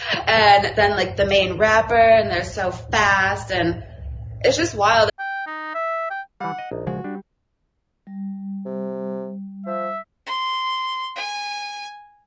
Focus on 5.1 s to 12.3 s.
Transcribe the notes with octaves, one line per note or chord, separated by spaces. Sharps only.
G5
D#4
E5
G5
E3 G3 F#5
D#5
A#1 D#4
C#3 F3 G#3 F#4
G3 D4
G3
C3
F3 E5
C6
G#5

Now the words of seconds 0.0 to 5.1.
And then like the main rapper, and they're so fast, and it's just wild.